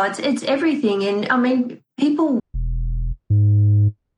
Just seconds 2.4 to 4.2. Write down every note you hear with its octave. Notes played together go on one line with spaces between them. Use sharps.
E1
G#2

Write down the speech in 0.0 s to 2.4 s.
it's it's everything. And I mean, people